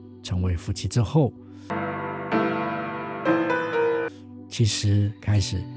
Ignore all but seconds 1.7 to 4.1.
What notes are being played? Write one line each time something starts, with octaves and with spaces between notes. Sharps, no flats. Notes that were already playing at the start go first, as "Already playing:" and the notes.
Already playing: G1 G2 E3 A3
G1 G2 E3 A3
A#1 A2 E3 C5
B4
A#4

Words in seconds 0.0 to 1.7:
成为夫妻之后，